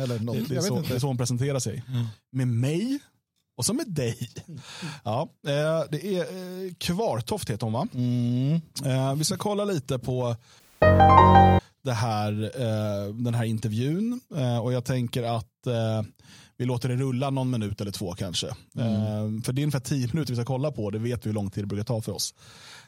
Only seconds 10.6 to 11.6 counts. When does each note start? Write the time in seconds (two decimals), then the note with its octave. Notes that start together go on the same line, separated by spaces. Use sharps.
10.82 F#1 D#5
11.00 G5
11.09 C6
11.17 F#2 F#3 A#5
11.35 G5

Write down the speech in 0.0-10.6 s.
Eller något. Det, det, är jag vet så, inte. det är så hon presenterar sig. Med mig och så med dig. Ja, eh, det är eh, Kvartoft heter hon va? Eh, vi ska kolla lite på